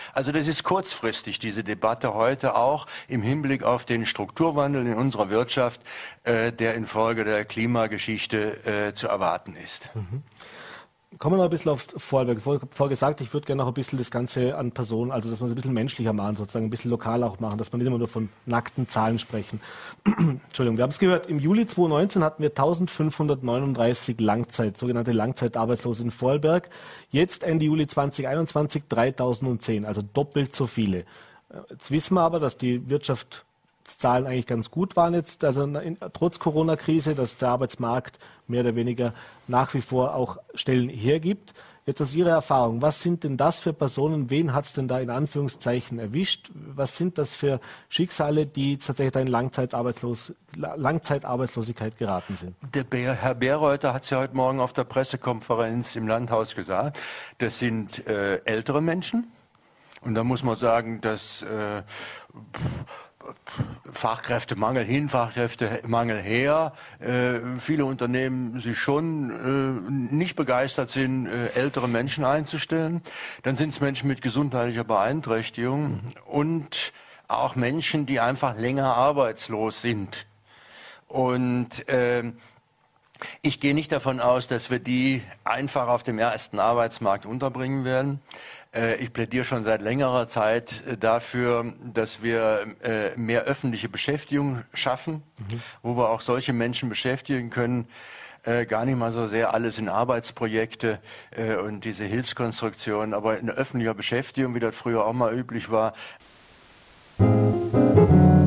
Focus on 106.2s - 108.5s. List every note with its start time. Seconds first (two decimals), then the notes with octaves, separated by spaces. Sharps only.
107.19 A2 G#3 C4 G#4 F5
107.53 F4
107.73 B2 G#3 A3 C4 D4
107.94 A2 E3 F3 G#4 A4
108.08 F2 D3 E3 F#3